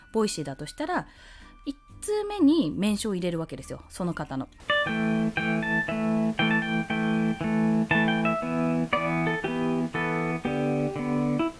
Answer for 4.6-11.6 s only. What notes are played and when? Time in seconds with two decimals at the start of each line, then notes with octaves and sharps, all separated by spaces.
4.70 D5
4.86 E3 A3 G5
5.37 E3 A3 G5
5.63 A5
5.88 E3 A3 E5
6.39 E3 A3 G5
6.51 A5
6.62 G5
6.90 E3 A3 G5
7.41 E3 A3
7.91 E3 A3 A5
8.08 G5
8.25 E5
8.42 E3 B3
8.93 E3 B3 D5
9.27 A4
9.44 E3 B3 G4
9.94 E3 B3 A4
10.45 D3 B3 G4
10.96 D3 B3
11.39 E4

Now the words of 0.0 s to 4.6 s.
Voicy だとしたら、2つ目にメンションを入れるわけですよ。その方の。